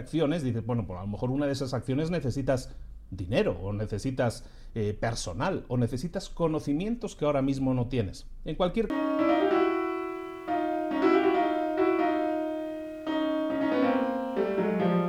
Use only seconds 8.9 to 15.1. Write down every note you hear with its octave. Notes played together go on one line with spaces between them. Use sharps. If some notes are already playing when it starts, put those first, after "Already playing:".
Already playing: C#4 D#4
D4 E4
D#4 F4
F4 G4
E4 F#4
D#4 F4
C#4 D#4
E4 F#4
F4 G4
E4 F#4
D#4 F4
E4 F#4
D#4 F4
C#4 D#4
C#4 D#4
C#4 D#4
B3 C#4
A#3 C4
G3 A3
F#3 G#3
F3 G3